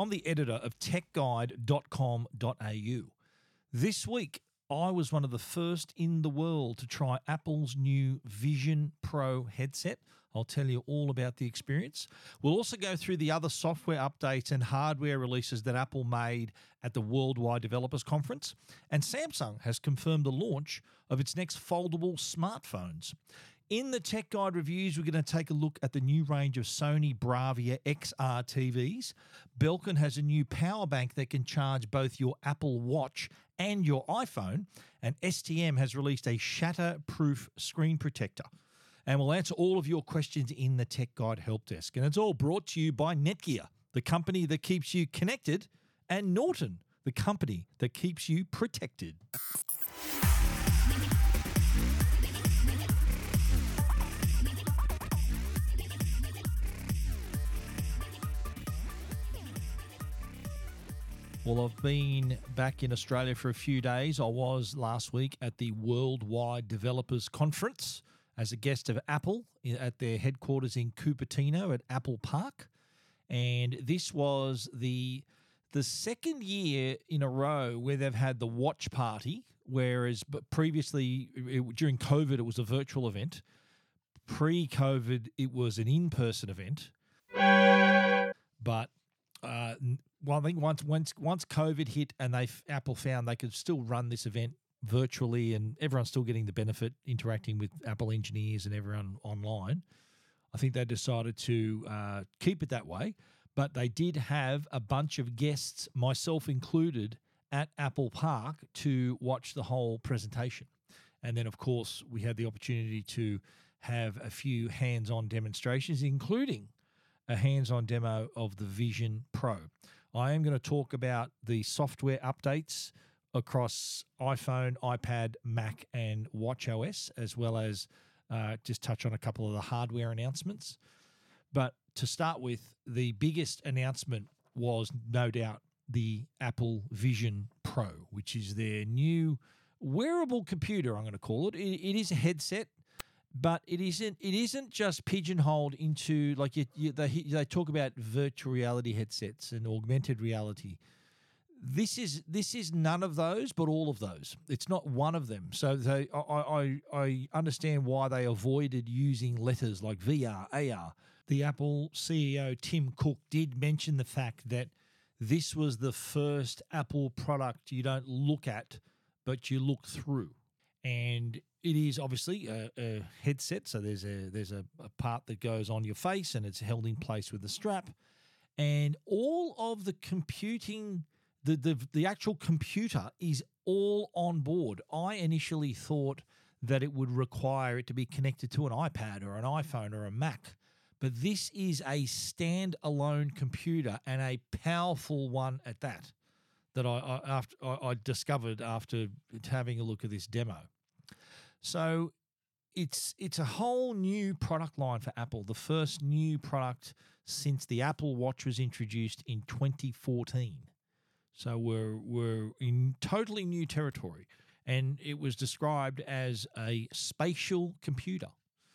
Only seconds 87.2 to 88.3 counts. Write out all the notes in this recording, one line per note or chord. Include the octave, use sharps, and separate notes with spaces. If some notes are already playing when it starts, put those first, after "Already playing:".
G3 B4 C#5 G5